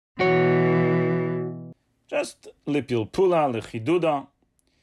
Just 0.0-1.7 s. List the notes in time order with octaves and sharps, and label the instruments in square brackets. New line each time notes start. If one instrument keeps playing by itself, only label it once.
[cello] B2 E3 [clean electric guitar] F#4 C#5